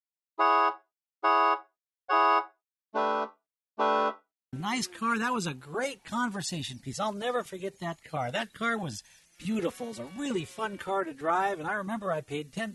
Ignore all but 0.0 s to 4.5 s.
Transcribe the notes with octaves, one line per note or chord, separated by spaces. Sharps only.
E4 G#4 C#5 F#5
E4 G#4 C#5 F#5
E4 G#4 C#5 F#5
A3 D4 G4 B4 E5
A3 D4 G4 B4 E5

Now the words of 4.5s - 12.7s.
nice car. That was a great conversation piece. I'll never forget that car. That car was beautiful. It was a really fun car to drive, and I remember I paid ten